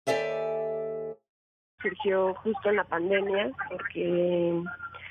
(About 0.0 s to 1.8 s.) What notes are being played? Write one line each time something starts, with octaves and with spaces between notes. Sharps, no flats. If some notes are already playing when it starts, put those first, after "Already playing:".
D#2 G4 A4 D5 E5 G#5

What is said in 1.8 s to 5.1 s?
surgió justo en la pandemia porque